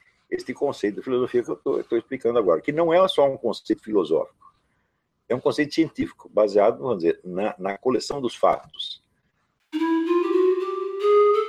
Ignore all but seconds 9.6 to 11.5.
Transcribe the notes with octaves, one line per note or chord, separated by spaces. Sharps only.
D#4
E4
F4
G4
F#4
G4
G#4
A4